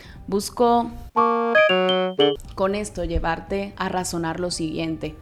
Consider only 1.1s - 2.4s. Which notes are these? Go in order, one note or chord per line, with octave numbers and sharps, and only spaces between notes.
A#3 A5 C#6 D6
D#5 G#6 D7
F#3 F7
G7
D3 G#4 F#7 G7